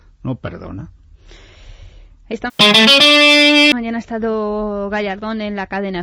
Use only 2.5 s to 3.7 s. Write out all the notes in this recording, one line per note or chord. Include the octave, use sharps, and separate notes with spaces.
G#3
A3
C#4
D4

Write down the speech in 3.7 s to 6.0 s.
mañana ha estado Gallardón en la cadena